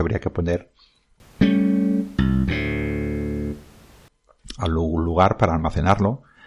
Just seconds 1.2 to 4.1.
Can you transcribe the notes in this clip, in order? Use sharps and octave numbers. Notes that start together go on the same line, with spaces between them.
G3 A3 C#4
C2
D2 A2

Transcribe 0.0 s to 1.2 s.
habría que poner